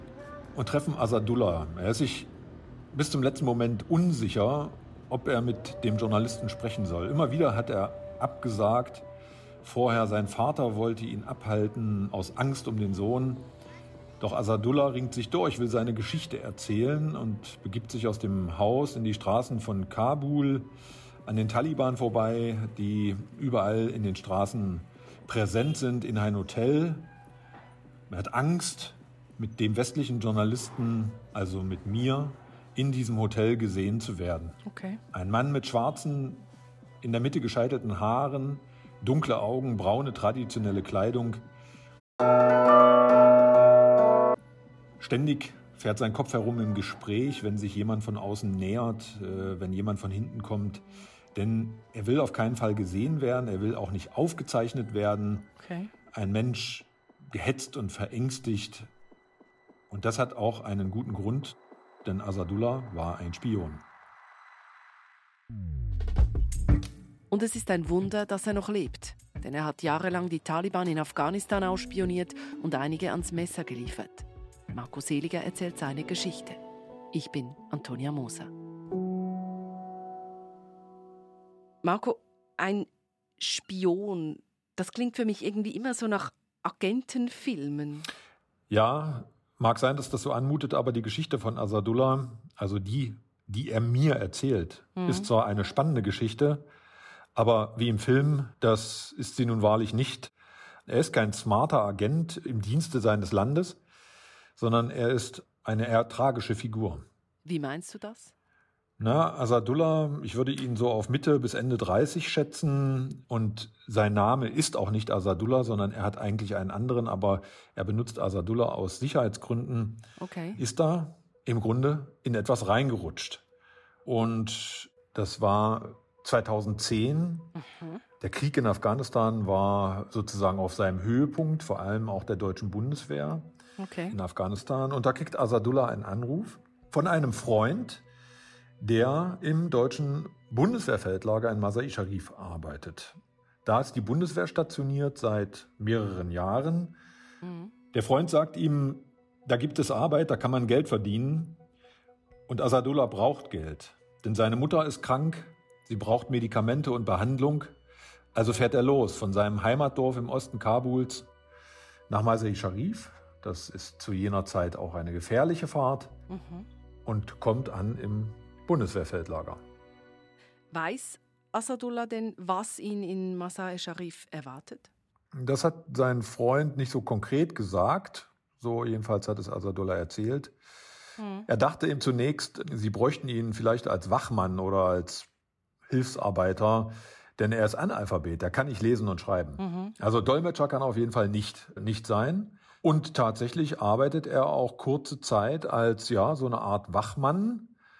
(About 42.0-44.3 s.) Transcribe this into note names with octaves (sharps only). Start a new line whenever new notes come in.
B2 A4
A4
B4
B2 D5
C#5
B2 A4
C#5
B2
A3 B4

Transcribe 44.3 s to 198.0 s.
Ständig fährt sein Kopf herum im Gespräch, wenn sich jemand von außen nähert, äh, wenn jemand von hinten kommt. Denn er will auf keinen Fall gesehen werden, er will auch nicht aufgezeichnet werden. Okay. Ein Mensch gehetzt und verängstigt. Und das hat auch einen guten Grund, denn Asadullah war ein Spion. Und es ist ein Wunder, dass er noch lebt. Denn er hat jahrelang die Taliban in Afghanistan ausspioniert und einige ans Messer geliefert. Marco Seliger erzählt seine Geschichte. Ich bin Antonia Moser. Marco, ein Spion, das klingt für mich irgendwie immer so nach Agentenfilmen. Ja, mag sein, dass das so anmutet, aber die Geschichte von Asadullah, also die, die er mir erzählt, mhm. ist zwar eine spannende Geschichte, aber wie im Film, das ist sie nun wahrlich nicht. Er ist kein smarter Agent im Dienste seines Landes, sondern er ist eine eher tragische Figur. Wie meinst du das? Na, Asadullah, ich würde ihn so auf Mitte bis Ende 30 schätzen und sein Name ist auch nicht Asadullah, sondern er hat eigentlich einen anderen, aber er benutzt Asadullah aus Sicherheitsgründen. Okay. Ist da im Grunde in etwas reingerutscht. Und das war 2010. Mhm. Der Krieg in Afghanistan war sozusagen auf seinem Höhepunkt, vor allem auch der deutschen Bundeswehr okay. in Afghanistan. Und da kriegt Asadullah einen Anruf von einem Freund, der im deutschen Bundeswehrfeldlager in Masai Sharif arbeitet. Da ist die Bundeswehr stationiert seit mehreren Jahren. Mhm. Der Freund sagt ihm, da gibt es Arbeit, da kann man Geld verdienen. Und Asadullah braucht Geld. Denn seine Mutter ist krank, sie braucht Medikamente und Behandlung. Also fährt er los von seinem Heimatdorf im Osten Kabuls nach Masai Sharif. Das ist zu jener Zeit auch eine gefährliche Fahrt. Mhm. Und kommt an im Bundeswehrfeldlager. Weiß Asadullah denn, was ihn in Masai Sharif erwartet? Das hat sein Freund nicht so konkret gesagt. So jedenfalls hat es Asadullah erzählt. Hm. Er dachte ihm zunächst, sie bräuchten ihn vielleicht als Wachmann oder als Hilfsarbeiter, denn er ist Analphabet, er kann nicht lesen und schreiben. Mhm. Also Dolmetscher kann auf jeden Fall nicht, nicht sein. Und tatsächlich arbeitet er auch kurze Zeit als, ja, so eine Art Wachmann